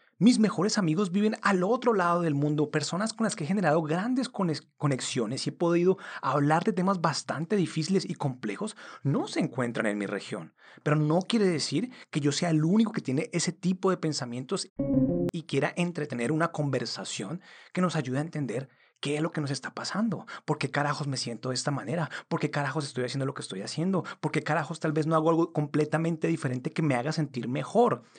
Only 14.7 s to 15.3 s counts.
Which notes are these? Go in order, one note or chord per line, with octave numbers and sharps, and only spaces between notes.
C#3 C#4
C#3 C4
C#3 F3